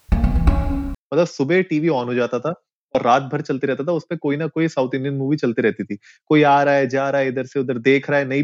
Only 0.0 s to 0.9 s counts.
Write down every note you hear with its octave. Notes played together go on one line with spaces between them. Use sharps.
A#3
B3
E3
C#4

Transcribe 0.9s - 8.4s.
मतलब सुबह टीवी ऑन हो जाता था और रात भर चलते रहता था उसमें कोई ना कोई साउथ इंडियन मूवी चलती रहती थी। कोई आ रहा है जा रहा है इधर से उधर देख रहा है नहीं